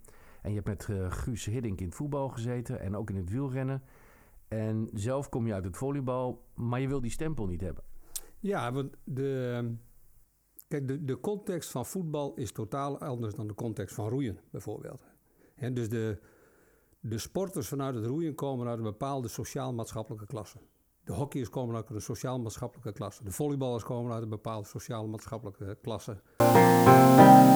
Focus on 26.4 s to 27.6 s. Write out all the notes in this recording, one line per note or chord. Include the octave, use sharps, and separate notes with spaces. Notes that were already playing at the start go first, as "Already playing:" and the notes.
Already playing: A#2 C4 D4
F3 A#3
C3 C4
D#3 G3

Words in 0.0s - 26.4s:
En je hebt met uh, Guus Hiddink in het voetbal gezeten en ook in het wielrennen. En zelf kom je uit het volleybal, maar je wil die stempel niet hebben. Ja, want de, kijk, de, de context van voetbal is totaal anders dan de context van roeien, bijvoorbeeld. Dus de, de sporters vanuit het roeien komen uit een bepaalde sociaal-maatschappelijke klasse. De hockeyers komen uit een sociaal-maatschappelijke klasse. De volleyballers komen uit een bepaalde sociaal-maatschappelijke klasse.